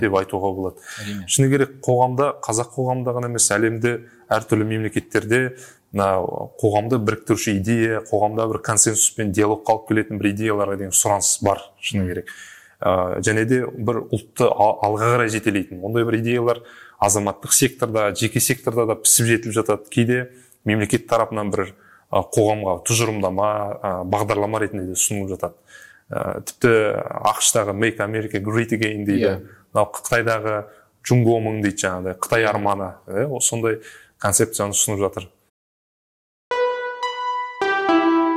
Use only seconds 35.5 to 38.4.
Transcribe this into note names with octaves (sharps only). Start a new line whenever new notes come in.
B4
B5
G4
E4